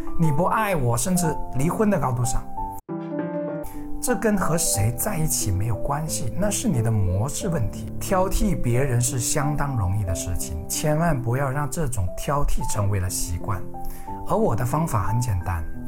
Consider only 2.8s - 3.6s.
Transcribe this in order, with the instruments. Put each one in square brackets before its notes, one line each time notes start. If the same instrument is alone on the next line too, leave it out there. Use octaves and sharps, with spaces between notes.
[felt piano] E3 [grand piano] G3
[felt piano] D4
[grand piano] F3
[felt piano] D4
[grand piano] D#3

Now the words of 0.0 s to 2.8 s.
你不爱我，甚至离婚的高度上。